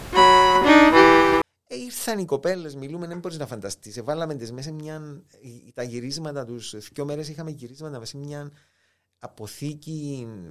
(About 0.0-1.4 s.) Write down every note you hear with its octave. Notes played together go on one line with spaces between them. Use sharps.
F#3 B5
D4 D#4
E3 G4